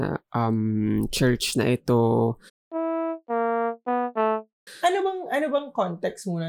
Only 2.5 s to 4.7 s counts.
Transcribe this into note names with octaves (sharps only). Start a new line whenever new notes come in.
E4
A#3
B3
A3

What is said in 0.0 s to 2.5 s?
um, church na ito.